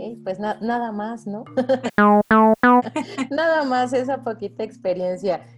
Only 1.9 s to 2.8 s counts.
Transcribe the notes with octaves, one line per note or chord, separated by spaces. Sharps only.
G#3
A3
B3